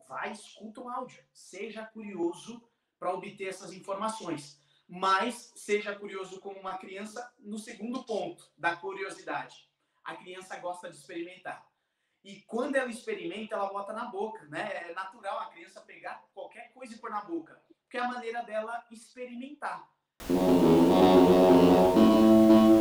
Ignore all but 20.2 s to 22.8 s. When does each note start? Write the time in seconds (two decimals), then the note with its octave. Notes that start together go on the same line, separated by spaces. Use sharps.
20.29 F2
20.35 F#2
20.48 F2
20.61 E2
20.75 F2
20.88 F#2
21.01 F#2
21.16 F2
21.29 F#2
21.49 F2
21.70 F#2
21.96 A2
22.10 A2
22.49 A2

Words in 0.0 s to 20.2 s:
Vai, escuta o áudio. Seja curioso para obter essas informações. Mas seja curioso como uma criança no segundo ponto da curiosidade. A criança gosta de experimentar. E quando ela experimenta, ela bota na boca, né? É natural a criança pegar qualquer coisa e pôr na boca, porque é a maneira dela experimentar.